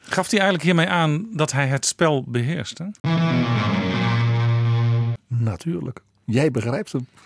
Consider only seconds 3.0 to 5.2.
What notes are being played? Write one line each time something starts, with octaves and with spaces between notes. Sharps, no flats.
E3
E3
B2
A#2
G#2
F#2
F#2
A#2